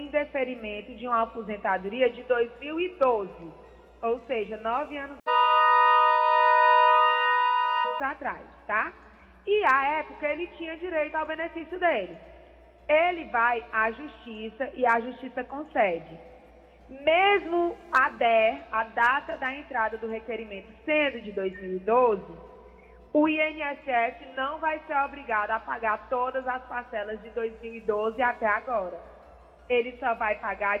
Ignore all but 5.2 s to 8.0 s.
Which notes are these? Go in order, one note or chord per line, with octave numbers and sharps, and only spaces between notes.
B4 D#5 A#5